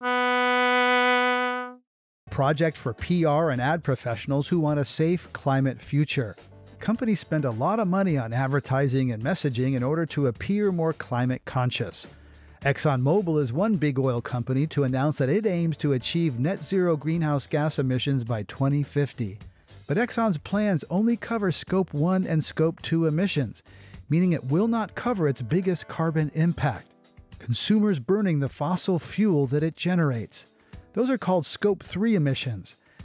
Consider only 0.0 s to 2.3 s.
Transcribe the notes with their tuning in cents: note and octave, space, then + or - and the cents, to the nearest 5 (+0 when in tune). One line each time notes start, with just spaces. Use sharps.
B3 +10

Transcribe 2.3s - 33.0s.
project for PR and ad professionals who want a safe climate future. Companies spend a lot of money on advertising and messaging in order to appear more climate conscious. ExxonMobil is one big oil company to announce that it aims to achieve net zero greenhouse gas emissions by 2050. But Exxon's plans only cover Scope 1 and Scope 2 emissions, meaning it will not cover its biggest carbon impact consumers burning the fossil fuel that it generates. Those are called Scope 3 emissions.